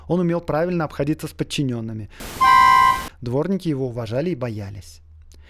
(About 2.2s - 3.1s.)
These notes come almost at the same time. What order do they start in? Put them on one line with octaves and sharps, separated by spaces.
C6 G5 B5